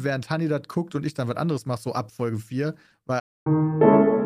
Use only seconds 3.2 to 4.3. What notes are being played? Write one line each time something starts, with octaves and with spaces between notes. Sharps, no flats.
D#3
G#3 C#4 E4 A4